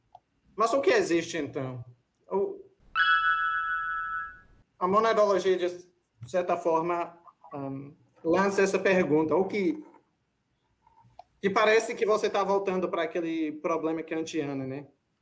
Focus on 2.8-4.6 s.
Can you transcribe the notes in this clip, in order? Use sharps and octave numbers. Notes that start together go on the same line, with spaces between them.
E6 F#6 G#6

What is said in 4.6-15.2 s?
a monadologia de certa forma um, lança essa pergunta: o que que parece que você está voltando para aquele problema kantiano, né?